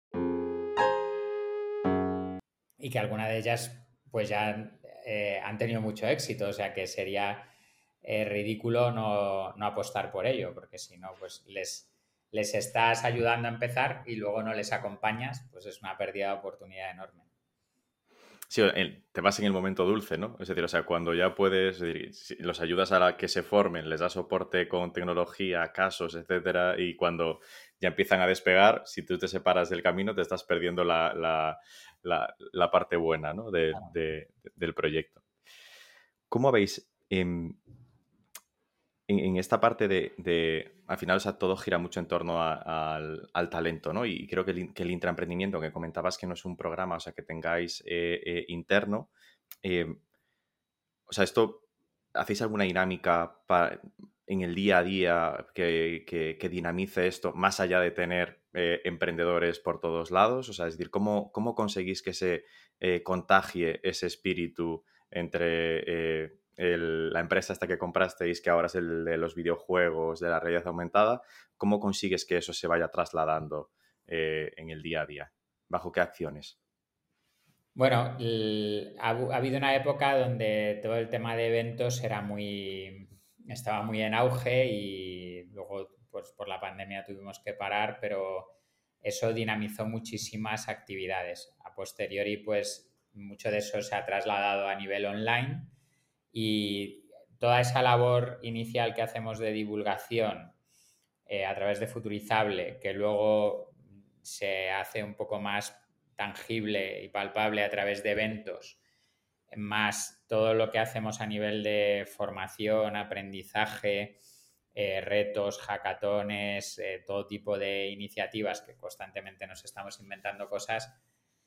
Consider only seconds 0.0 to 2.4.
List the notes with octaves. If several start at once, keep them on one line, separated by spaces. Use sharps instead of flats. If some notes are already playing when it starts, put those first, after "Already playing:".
F2 G#4
C5 G#5 A#5
F#2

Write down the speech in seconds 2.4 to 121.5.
y que alguna de ellas pues ya eh, han tenido mucho éxito, o sea que sería eh, ridículo no, no, apostar por ello, porque si no, pues les, les estás ayudando a empezar y luego no les acompañas, pues es una pérdida de oportunidad enorme. Sí, te vas en el momento dulce, ¿no? Es decir, o sea, cuando ya puedes, los ayudas a que se formen, les das soporte con tecnología, casos, etcétera, y cuando ya empiezan a despegar, si tú te separas del camino, te estás perdiendo la, parte buena, ¿no? del proyecto. ¿Cómo habéis, em, en, esta parte de, al final, o sea, todo gira mucho en torno al, talento, ¿no? Y creo que el, intraemprendimiento que comentabas que no es un programa, o sea, que tengáis eh, eh, interno, eh, o sea, esto, ¿hacéis alguna dinámica en el día a día que, dinamice esto, más allá de tener emprendedores por todos lados? O sea, es decir, ¿cómo, cómo conseguís que se contagie ese espíritu entre la empresa hasta que comprasteis, que ahora es el de los videojuegos, de la realidad aumentada, ¿cómo consigues que eso se vaya trasladando eh, en el día a día? ¿Bajo qué acciones? Bueno, ha, habido una época donde todo el tema de eventos era muy, estaba muy en auge y luego pues, por la pandemia tuvimos que parar, pero eso dinamizó muchísimas actividades. A posteriori, pues mucho de eso se ha trasladado a nivel online y toda esa labor inicial que hacemos de divulgación eh, a través de Futurizable, que luego se hace un poco más tangible y palpable a través de eventos, más todo lo que hacemos a nivel de formación, aprendizaje, eh, retos, hackatones, eh, todo tipo de iniciativas que constantemente nos estamos inventando cosas,